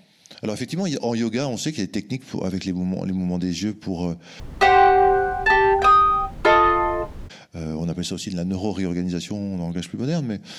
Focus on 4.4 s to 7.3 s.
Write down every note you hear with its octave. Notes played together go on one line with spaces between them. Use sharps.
G4 C5 F#5
G4 A5
G5 D#6
F4 A4 D#5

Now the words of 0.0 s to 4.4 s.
Alors effectivement, en yoga, on sait qu'il y a des techniques pour, avec les mouvements, les mouvements des yeux pour, euh,